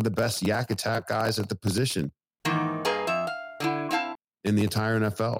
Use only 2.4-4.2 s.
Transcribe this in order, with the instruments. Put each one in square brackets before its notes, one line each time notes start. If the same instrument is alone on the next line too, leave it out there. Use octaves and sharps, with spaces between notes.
[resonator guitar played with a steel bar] G#2 D#3 E3 A#3 D#4
G2 A#3 G#4 B4 D#5 A#5
F2 E5
F5
D3 D#4 E4
C4 E4 F5 A5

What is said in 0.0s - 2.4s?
the best YAC attack guys at the position